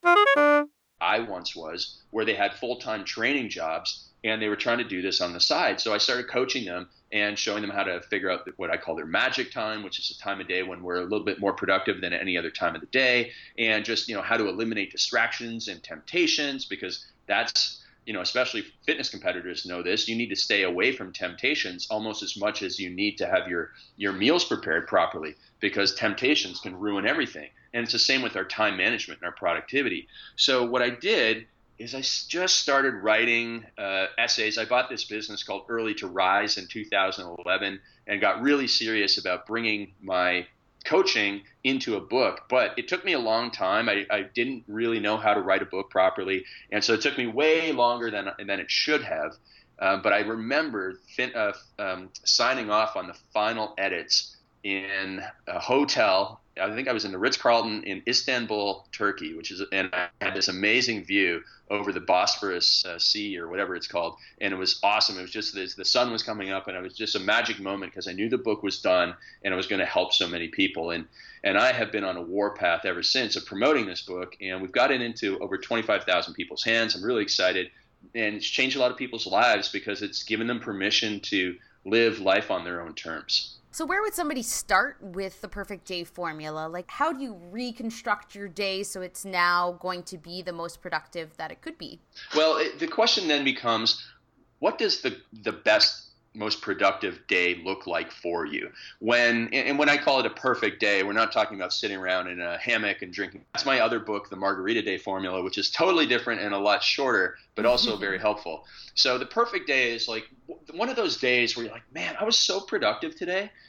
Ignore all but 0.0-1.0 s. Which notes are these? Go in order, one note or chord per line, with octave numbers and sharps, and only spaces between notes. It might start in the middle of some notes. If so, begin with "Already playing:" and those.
F4
G#4
C#5
D4